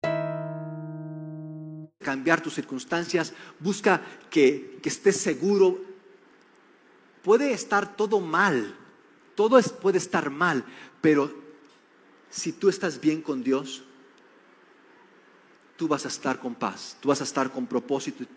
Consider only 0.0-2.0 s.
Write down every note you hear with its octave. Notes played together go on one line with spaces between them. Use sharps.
D#3 E4 E5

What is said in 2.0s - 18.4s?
cambiar tus circunstancias, busca que, que estés seguro. Puede estar todo mal, todo puede estar mal, pero si tú estás bien con Dios, tú vas a estar con paz, tú vas a estar con propósito,